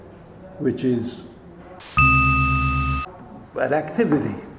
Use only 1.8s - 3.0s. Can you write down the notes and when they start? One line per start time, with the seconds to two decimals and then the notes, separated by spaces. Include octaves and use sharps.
1.97 C#2 C3 D#6 E7